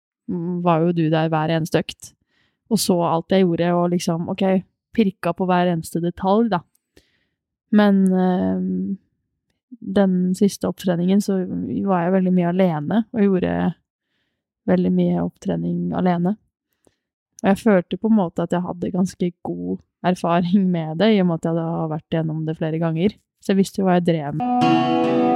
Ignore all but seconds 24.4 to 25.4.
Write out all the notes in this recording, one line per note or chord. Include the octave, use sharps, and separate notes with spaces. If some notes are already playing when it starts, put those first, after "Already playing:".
Already playing: B3
E3 C#4
G3 B3